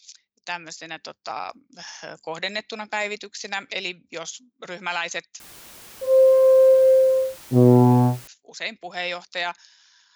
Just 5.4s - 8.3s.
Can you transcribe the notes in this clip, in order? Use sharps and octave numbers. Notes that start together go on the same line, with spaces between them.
C5
B2